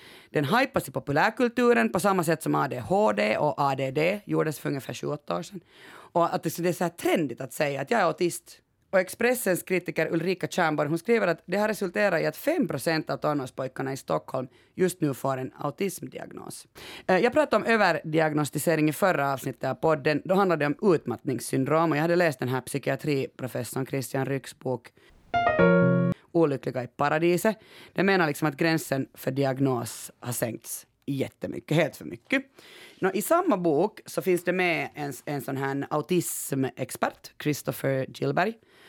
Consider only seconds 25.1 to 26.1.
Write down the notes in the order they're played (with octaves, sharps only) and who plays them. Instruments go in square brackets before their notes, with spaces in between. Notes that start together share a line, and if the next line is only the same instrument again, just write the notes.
[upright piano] F5
D#5
[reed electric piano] F3 [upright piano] A#4 C#5
[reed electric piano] C3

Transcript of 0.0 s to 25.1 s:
Den hypas i populärkulturen på samma sätt som ADHD och ADD gjordes för ungefär 28 år sedan. Och att det det är så här trendigt att säga att jag är autist. Och Expressens kritiker Ulrika Tjernborg hon skriver att det har resulterat i att 5 procent av tonårspojkarna i Stockholm just nu får en autismdiagnos. Eh, jag pratade om överdiagnostisering i förra avsnittet av podden. Då handlade det om utmattningssyndrom och jag hade läst den här psykiatriprofessorn Christian Rycks bok